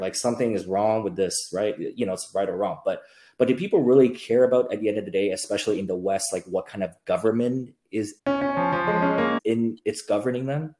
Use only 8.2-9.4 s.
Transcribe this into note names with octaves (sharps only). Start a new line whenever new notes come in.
C#4
C#4
F3
F3
G#3
C#4
A#3